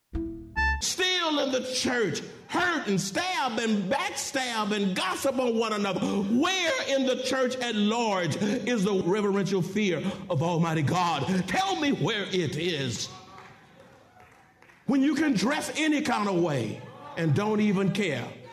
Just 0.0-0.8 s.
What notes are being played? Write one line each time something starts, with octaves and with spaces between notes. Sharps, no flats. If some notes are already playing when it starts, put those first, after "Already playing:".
D#1 E4
C#2 A5